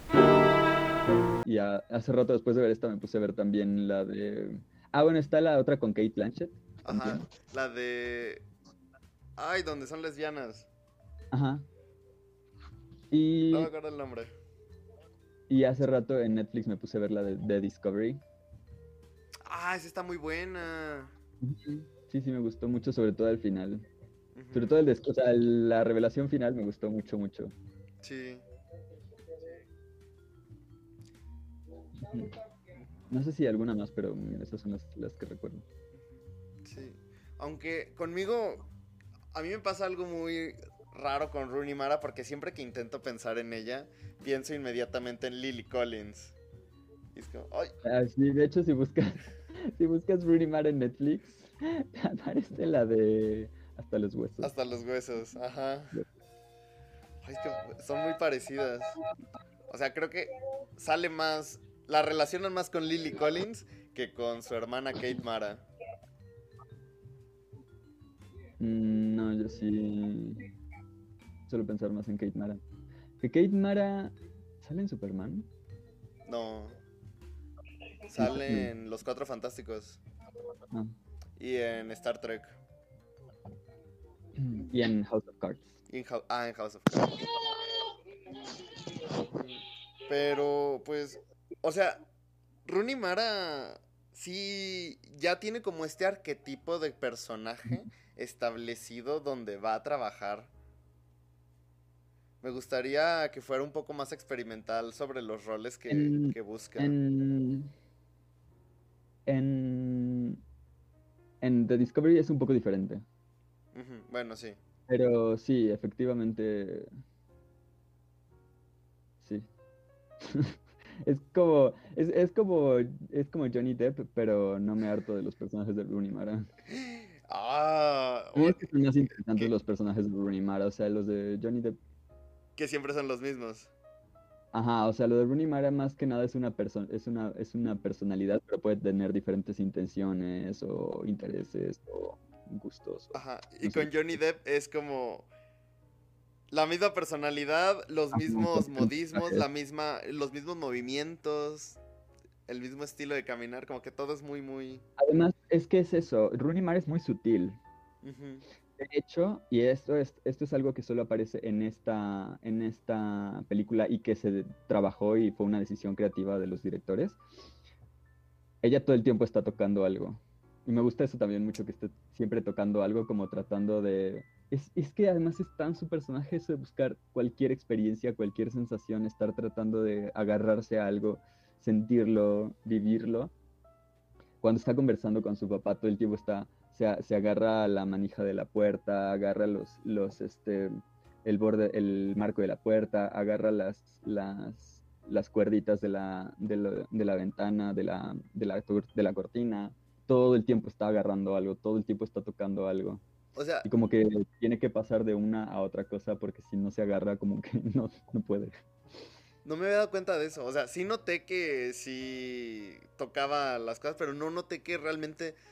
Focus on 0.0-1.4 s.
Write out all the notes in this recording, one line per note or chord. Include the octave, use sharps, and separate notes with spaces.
D3 F#3 A#3 D#4 E4 G4
A#2 F3 A#3